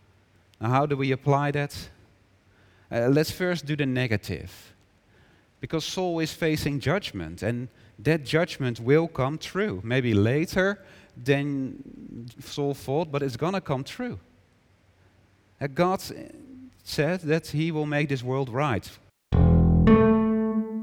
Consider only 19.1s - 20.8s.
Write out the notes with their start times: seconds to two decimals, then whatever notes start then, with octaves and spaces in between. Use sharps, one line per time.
19.32 E1
19.87 A3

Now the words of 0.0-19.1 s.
Now, how do we apply that? Uh, let's first do the negative. Because Saul is facing judgment, and that judgment will come true. Maybe later than Saul thought, but it's going to come true. Uh, God said that he will make this world right,